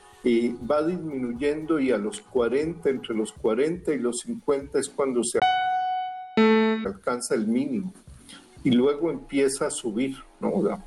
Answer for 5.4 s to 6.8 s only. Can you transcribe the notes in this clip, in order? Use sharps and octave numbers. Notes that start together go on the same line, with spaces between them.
F#5
A3